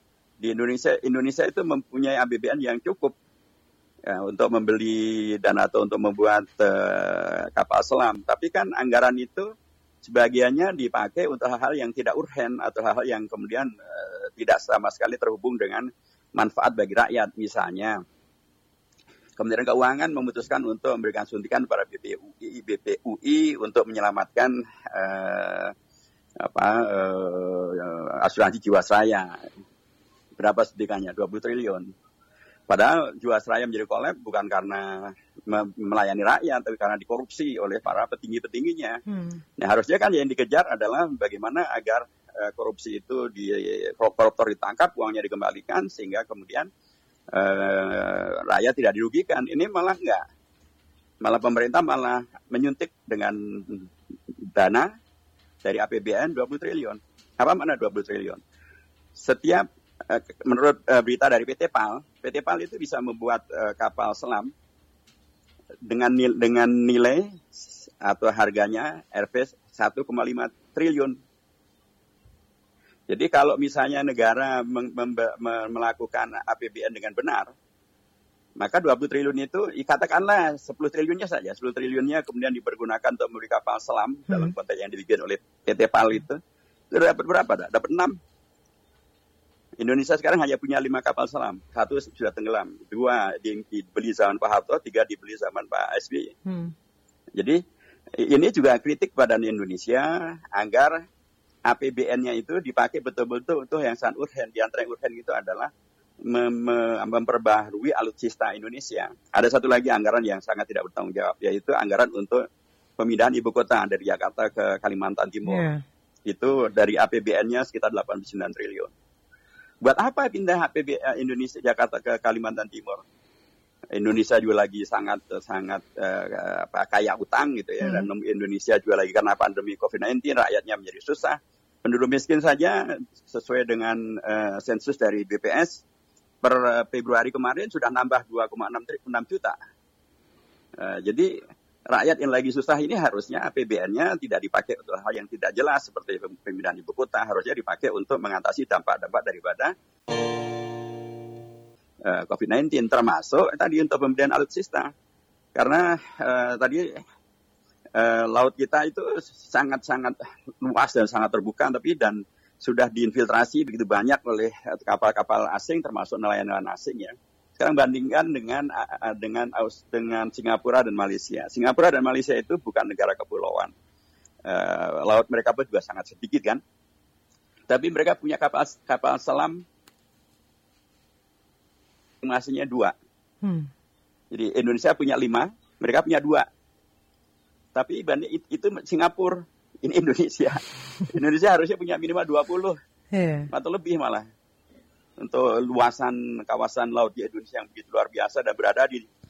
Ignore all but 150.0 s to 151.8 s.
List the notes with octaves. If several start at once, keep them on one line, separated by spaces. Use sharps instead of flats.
A#2 D3 A#3 A#4 A5 C6